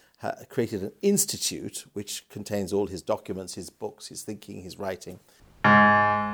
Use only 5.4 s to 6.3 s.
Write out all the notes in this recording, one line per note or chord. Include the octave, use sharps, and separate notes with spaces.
G#2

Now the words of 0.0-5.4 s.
ha- created an institute which contains all his documents, his books, his thinking, his writing.